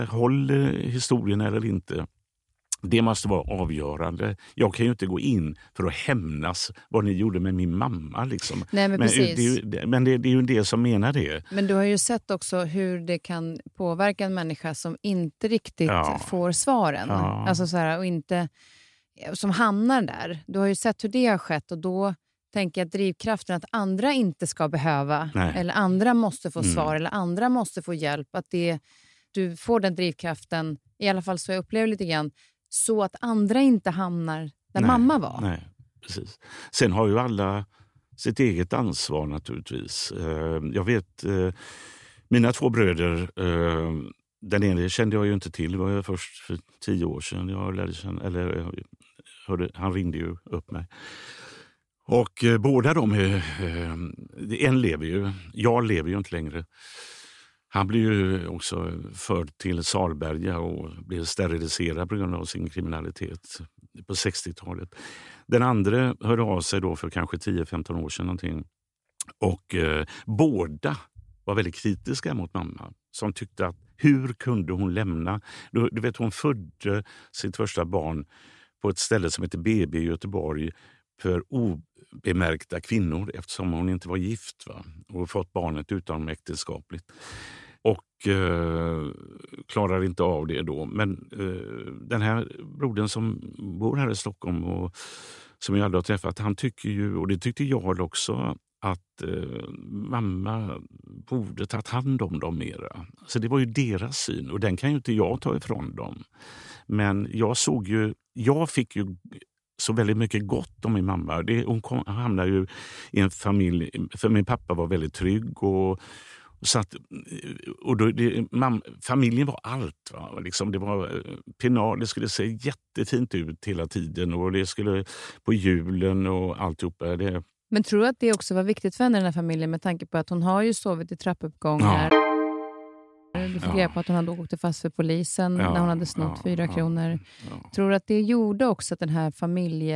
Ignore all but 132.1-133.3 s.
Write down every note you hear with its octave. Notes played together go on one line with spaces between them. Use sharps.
D#4 A4 D#5 G5 C6